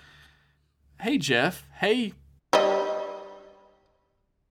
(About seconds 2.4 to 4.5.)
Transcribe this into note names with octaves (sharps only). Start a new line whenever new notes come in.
G3 D#5